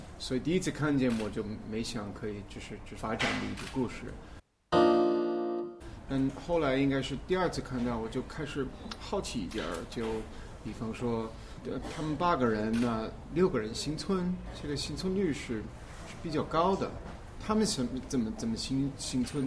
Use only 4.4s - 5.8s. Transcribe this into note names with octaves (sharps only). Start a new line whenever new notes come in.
F3 A#3 D4 D#4